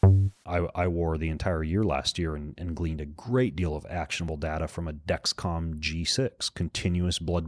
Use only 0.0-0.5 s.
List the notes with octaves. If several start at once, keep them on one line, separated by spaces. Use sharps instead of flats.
G2